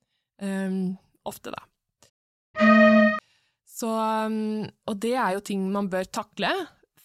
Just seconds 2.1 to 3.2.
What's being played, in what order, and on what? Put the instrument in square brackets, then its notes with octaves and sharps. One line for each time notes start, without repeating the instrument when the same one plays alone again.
[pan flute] A3 [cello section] D#5